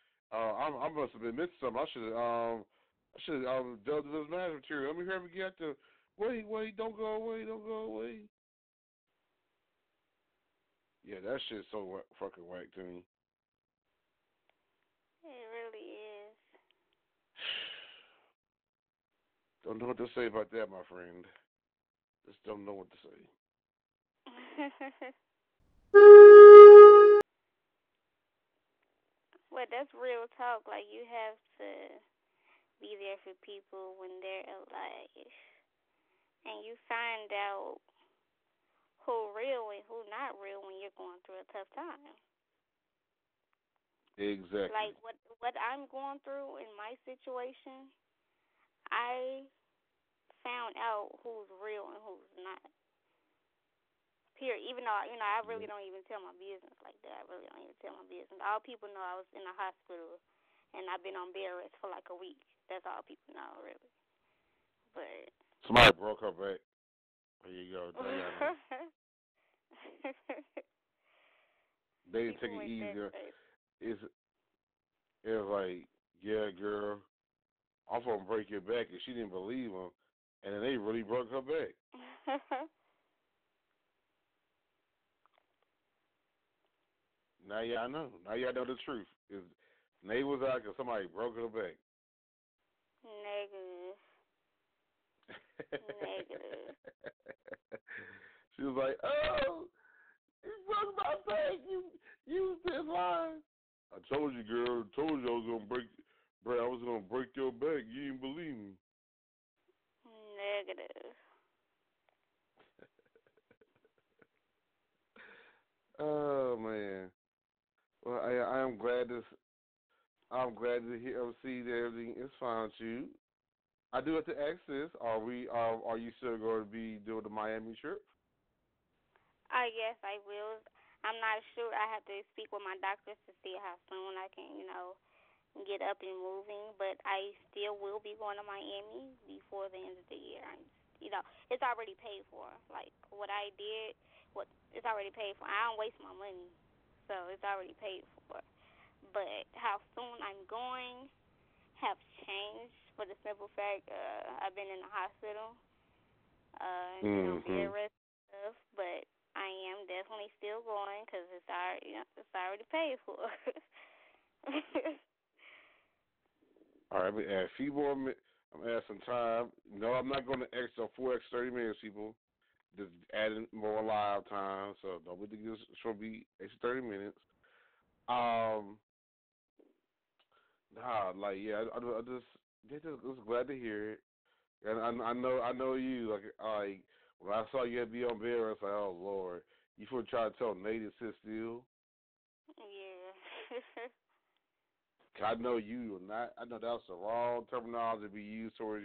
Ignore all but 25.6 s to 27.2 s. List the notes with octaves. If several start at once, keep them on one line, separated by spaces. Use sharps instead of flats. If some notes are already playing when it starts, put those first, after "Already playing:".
G#4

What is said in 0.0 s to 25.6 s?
Uh, I, I must have been missing something. I should um I should um it as marriage material. Let me hear me get to wait wait don't go away don't go away. Yeah, that shit's so fucking whack to me. It really is. Don't know what to say about that, my friend. Just don't know what to say.